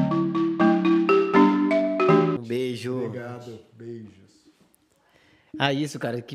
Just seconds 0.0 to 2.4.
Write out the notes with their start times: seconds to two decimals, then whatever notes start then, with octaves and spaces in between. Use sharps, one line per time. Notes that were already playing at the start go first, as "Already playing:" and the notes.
Already playing: D3 F#3 A3 C4
0.11 E4
0.35 E4
0.60 F#3 A3 D4 E4
0.85 E4
1.09 G4
1.34 G3 B3 D4 G4
1.71 E5
2.00 F#4
2.08 E3 A3 D4 G4